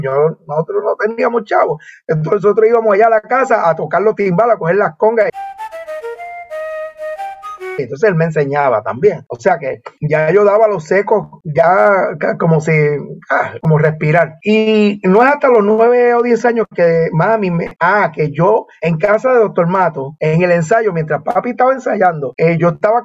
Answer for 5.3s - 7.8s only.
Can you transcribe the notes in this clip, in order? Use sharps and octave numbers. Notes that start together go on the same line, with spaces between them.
G5
A5
E5
D#5
A#4
F5
D#5
D#5
G5
D#6
F#4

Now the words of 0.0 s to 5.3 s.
Yo, nosotros no teníamos chavos. Entonces nosotros íbamos allá a la casa a tocar los timbales, a coger las congas